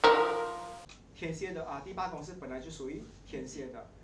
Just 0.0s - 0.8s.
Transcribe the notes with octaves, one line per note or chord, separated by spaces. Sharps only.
F3 A#4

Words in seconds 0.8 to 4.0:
天蝎的啊，第八宫是本来就属于天蝎的，